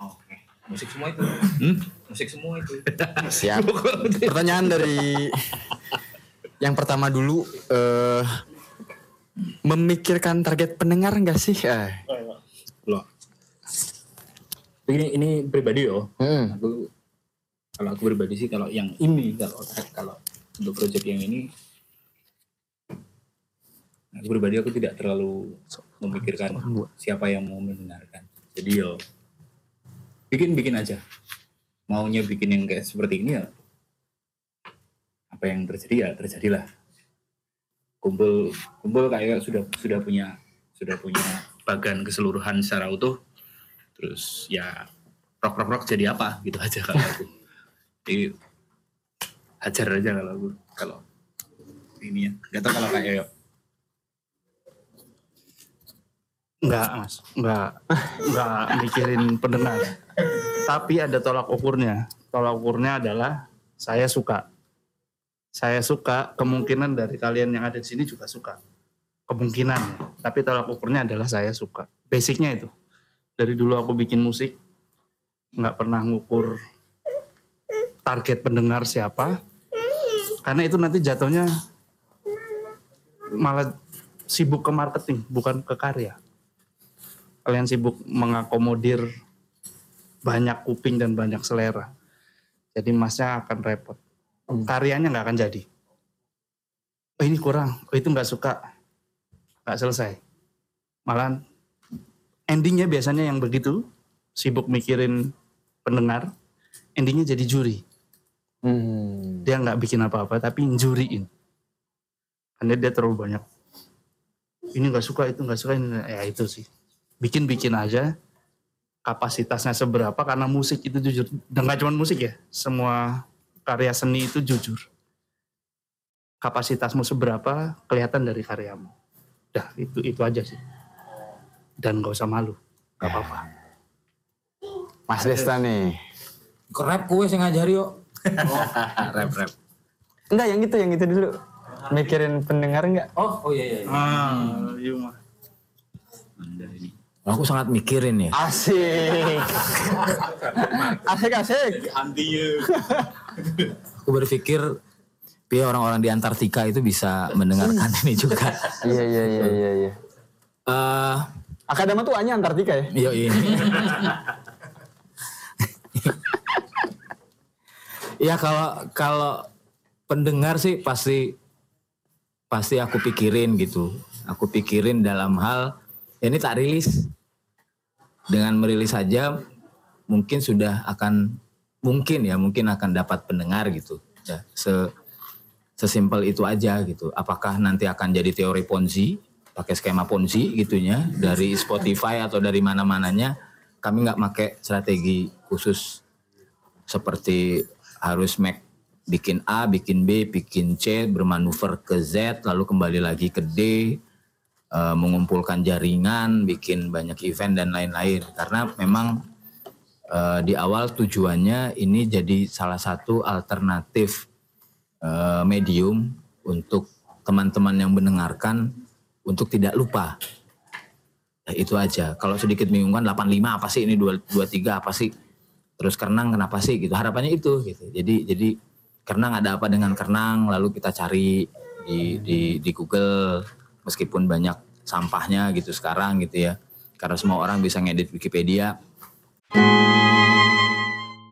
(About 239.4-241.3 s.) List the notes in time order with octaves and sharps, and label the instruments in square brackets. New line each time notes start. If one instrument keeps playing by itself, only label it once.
[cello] A2 G#4 [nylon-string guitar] G#3 B3 F#4 [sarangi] C6 [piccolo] B6